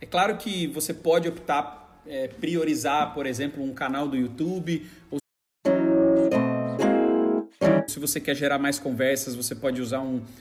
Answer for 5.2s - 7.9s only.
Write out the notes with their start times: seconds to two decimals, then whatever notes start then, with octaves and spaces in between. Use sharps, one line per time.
5.65 E3 F#3 C#4 D#4
6.31 B2 A3 C4 D#5
6.79 G#3 A#3 C4 E4 F#4 G#4
7.61 D#3 E3 F#3 G3 C#4